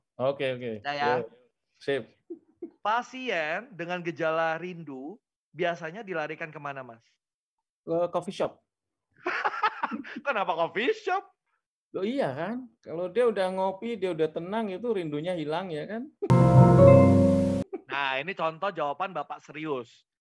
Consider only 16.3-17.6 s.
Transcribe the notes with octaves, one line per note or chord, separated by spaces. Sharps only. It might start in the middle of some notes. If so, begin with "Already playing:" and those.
Already playing: C3 F3 A#3 C5
C2
C3 F3 A#3
G2 C#5
C5